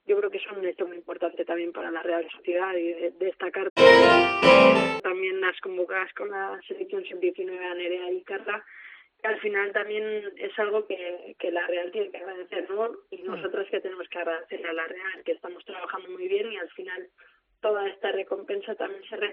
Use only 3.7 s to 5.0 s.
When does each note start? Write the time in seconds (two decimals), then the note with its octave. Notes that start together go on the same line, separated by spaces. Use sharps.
3.77 A#2 A3 C4 E4 C5
3.86 A#4
3.93 E4
4.02 F4
4.10 G4
4.42 A2 E3 G3 C4 E4 G4
4.75 A4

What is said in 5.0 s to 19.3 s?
también las convocadas con la selección sub-19 a Nerea y Carla al final también es algo que, que la Real tiene que agradecer, ¿no? Y mm. nosotros que tenemos que agradecerle a la Real, que estamos trabajando muy bien y al final toda esta recompensa también se,